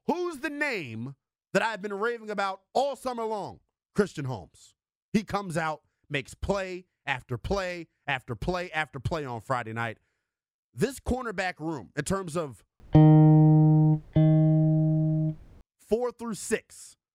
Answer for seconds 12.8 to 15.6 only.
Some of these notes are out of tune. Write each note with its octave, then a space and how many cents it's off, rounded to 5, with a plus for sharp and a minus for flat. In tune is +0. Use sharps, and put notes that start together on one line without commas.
D#3 -10
D#3 +10